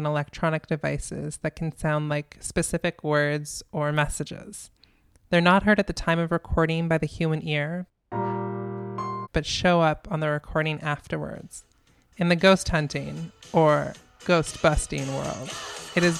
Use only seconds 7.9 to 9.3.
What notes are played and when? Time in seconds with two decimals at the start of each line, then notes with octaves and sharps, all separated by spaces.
8.12 A#2 G3 A#5
8.98 C6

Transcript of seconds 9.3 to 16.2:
but show up on the recording afterwards. In the ghost hunting or ghost busting world, it is